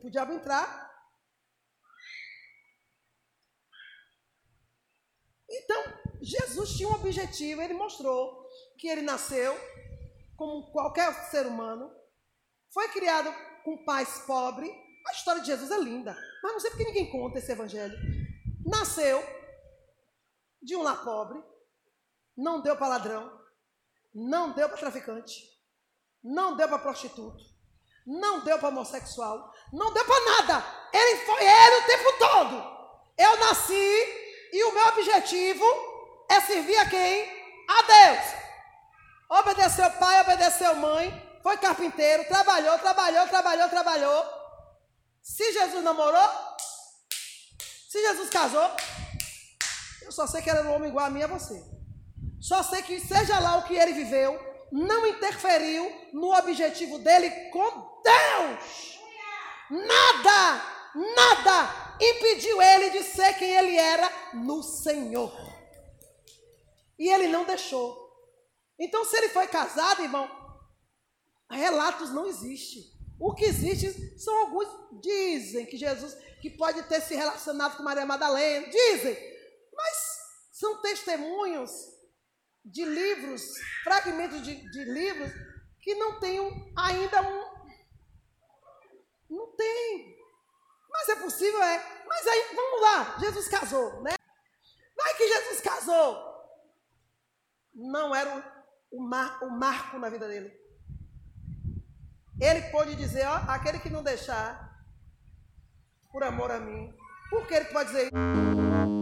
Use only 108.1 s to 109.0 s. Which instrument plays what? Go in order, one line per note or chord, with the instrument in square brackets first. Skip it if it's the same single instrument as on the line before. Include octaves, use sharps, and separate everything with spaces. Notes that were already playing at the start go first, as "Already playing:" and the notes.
[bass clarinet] F2
[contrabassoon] G#2
[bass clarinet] F2
F#2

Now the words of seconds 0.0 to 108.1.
para o diabo entrar. Então, Jesus tinha um objetivo, ele mostrou que ele nasceu como qualquer ser humano, foi criado com pais pobres. A história de Jesus é linda, mas não sei porque ninguém conta esse evangelho. Nasceu de um lar pobre, não deu para ladrão, não deu para traficante, não deu para prostituto, não deu para homossexual, não deu para nada. Ele foi ele o tempo todo. Eu nasci e o meu objetivo é servir a quem? A Deus. Obedeceu pai, obedeceu mãe, foi carpinteiro, trabalhou, trabalhou, trabalhou, trabalhou. Se Jesus namorou, se Jesus casou, eu só sei que era um homem igual a mim e a você. Só sei que, seja lá o que ele viveu, não interferiu no objetivo dele com Deus. Nada, nada impediu ele de ser quem ele era no Senhor. E ele não deixou. Então, se ele foi casado, irmão, relatos não existem. O que existe são alguns dizem que Jesus que pode ter se relacionado com Maria Madalena, dizem, mas são testemunhos de livros, fragmentos de, de livros, que não tenham ainda um. Não tem. Mas é possível, é. Mas aí, vamos lá, Jesus casou, né? Vai que Jesus casou. Não era o, o, mar, o marco na vida dele. Ele pôde dizer, ó, aquele que não deixar por amor a mim. Por que ele pode dizer